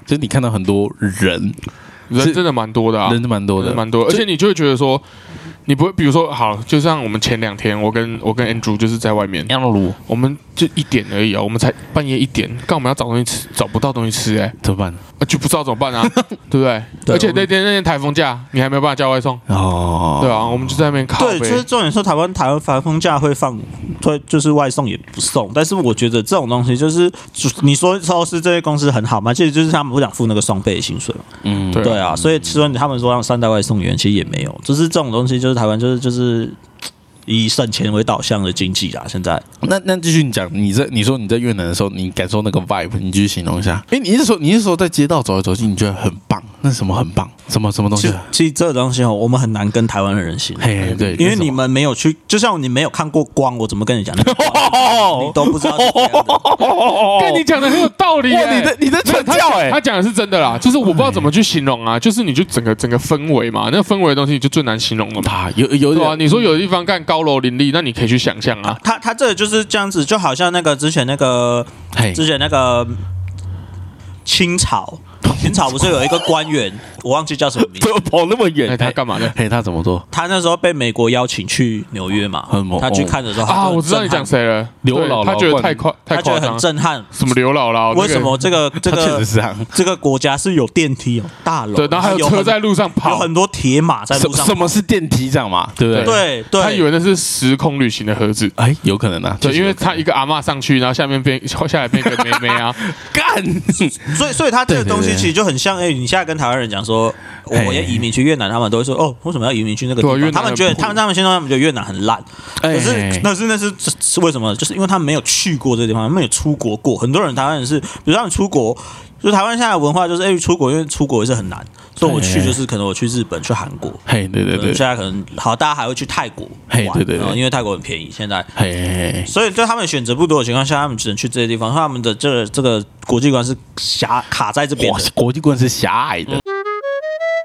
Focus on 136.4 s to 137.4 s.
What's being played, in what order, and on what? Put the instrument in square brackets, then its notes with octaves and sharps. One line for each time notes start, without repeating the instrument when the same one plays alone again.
[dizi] G4
G#4
C#5
D#5
E5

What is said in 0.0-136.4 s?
就是你看到很多人，人真的蛮多的啊，人是蛮多的，蛮多，而且你就会觉得说，你不会，比如说好，就像我们前两天，我跟我跟 Andrew 就是在外面，我们就一点而已啊，我们才半夜一点，干我们要找东西吃，找不到东西吃、欸，哎、怎么办？就不知道怎么办啊，对不对？对而且那天那天台风假，你还没有办法叫外送，哦，对啊，我们就在那边靠对，其实，重点说台湾台湾台风假会放，会就是外送也不送，但是我觉得这种东西就是你说超市这些公司很好嘛，其实就是他们不想付那个双倍的薪水嘛。嗯，对对啊，所以说他们说让三代外送员，其实也没有，就是这种东西，就是台湾就是就是以省钱为导向的经济啦。现在那那继续你讲，你在你说你在越南的时候，你感受那个 vibe，你继续形容一下。哎，你是说你是说在街道走来走去，你觉得很棒？那什么很棒？什么什么东西实？其实这个东西哦，我们很难跟台湾的人形容。嘿，对，因为你们没有去，就像你没有看过光，我怎么跟你讲？你都不知道。跟你讲的很有道理、欸，你的你的传他教哎他，讲的是真的啦，就是我不知道怎么去形容啊，就是你就整个整个氛围嘛，那个氛围的东西就最难形容了嘛。啊，有有对啊，你说有的地方干高楼林立，那你可以去想象啊。他他这个就是这样子，就好像那个之前那个嘿之前那个清朝，清朝不是有一个官员，我忘记叫什么名字跑那么远哎，？他干嘛呢？嘿，他怎么做？他那时候被美国邀请去纽约嘛很猛，他去看的时候啊，我知道你讲，谁了，刘姥姥他觉得太快太他觉得很，震撼。什么刘姥姥？为什么这个这个这样。这个国家是有电梯、有大楼，对，然后还有车在路上有跑，很多铁马在路上什么是电梯这样嘛？对不对？对对，他以为那是时空旅行的盒子。哎，有可能啊。对，因为他一个阿嬷上去，然后下面变 下来变个妹妹啊，干，所以，所以他这个东西其实就很像，哎、你现在跟台湾人讲说，我要移民去越南，他们都会说，哦，为什么要移民去那个地方？啊他们觉得，他们他们心中他们觉得越南很烂，哎可是那是那是是是为什么？就是因为他们没有去过这个地方，他们没有出国过。很多人台湾人是，比如他们出国，就是台湾现在的文化就是，哎、出国因为出国也是很难，所以我去就是可能我去日本、去韩国。嘿，对对对现，在可能好，大家还会去泰国玩，嘿对对对嗯因为泰国很便宜。现在嘿嘿嘿，所以对他们选择不多的情况下，他们只能去这些地方。他们的这个这个国际观是狭卡在这边哇，，国际观是狭隘的。